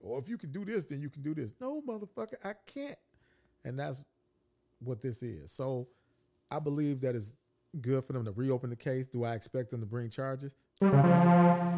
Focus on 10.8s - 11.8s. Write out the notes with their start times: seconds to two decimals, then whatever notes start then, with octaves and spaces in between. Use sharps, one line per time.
10.81 G3
10.92 C#3
11.03 F3